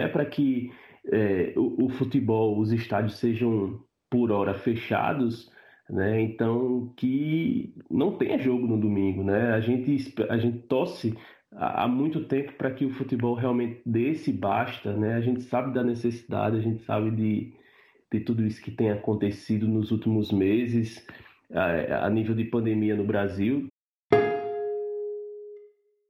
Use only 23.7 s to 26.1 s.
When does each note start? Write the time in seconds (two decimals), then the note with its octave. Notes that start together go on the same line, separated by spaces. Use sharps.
24.12 G#4 F5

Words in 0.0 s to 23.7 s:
é para que é, o, o, futebol, os estádios sejam por hora fechados, né? Então que não tenha jogo no domingo, né? A gente a gente torce há muito tempo para que o futebol realmente desse basta, né? A gente sabe da necessidade, a gente sabe de, de tudo isso que tem acontecido nos últimos meses a, a, nível de pandemia no Brasil,